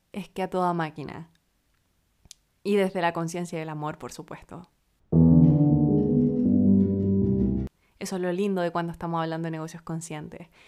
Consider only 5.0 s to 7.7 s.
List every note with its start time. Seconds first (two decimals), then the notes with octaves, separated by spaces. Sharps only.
5.12 E2
5.31 D3
5.50 D3
5.69 D#2
5.88 G#3
6.07 B3
6.27 B3
6.45 G2
6.64 G3
6.83 G2
7.03 G3
7.21 C2
7.41 C2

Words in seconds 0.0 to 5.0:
es que a toda máquina. Y desde la conciencia del amor, por supuesto.